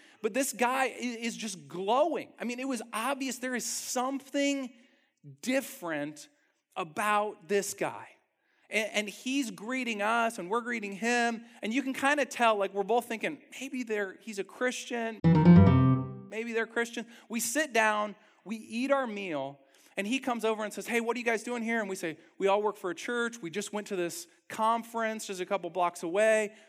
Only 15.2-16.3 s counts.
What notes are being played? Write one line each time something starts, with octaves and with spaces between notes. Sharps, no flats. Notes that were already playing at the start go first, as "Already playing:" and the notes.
E3
D#3
F3
G2
C3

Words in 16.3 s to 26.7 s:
maybe they're Christian. We sit down, we eat our meal, and he comes over and says, Hey, what are you guys doing here? And we say, We all work for a church. We just went to this conference just a couple blocks away.